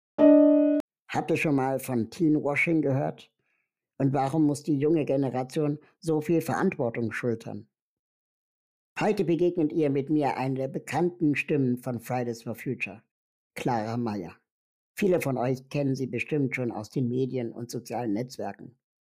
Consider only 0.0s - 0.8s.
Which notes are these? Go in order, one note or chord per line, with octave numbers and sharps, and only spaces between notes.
D4 D#5